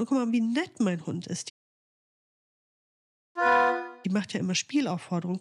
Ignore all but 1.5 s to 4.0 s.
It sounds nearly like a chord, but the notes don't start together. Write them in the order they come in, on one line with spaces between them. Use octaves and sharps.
F4 B4 B3